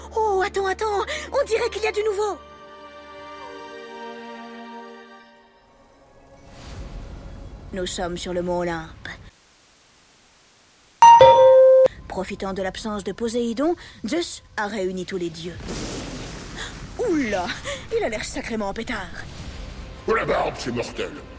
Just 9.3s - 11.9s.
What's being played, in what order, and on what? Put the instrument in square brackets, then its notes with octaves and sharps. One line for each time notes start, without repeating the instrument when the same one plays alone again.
[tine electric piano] A#5
C5